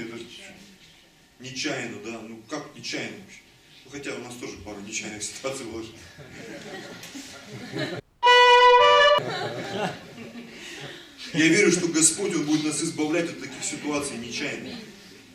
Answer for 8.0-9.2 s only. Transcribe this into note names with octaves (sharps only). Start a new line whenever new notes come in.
B4
D5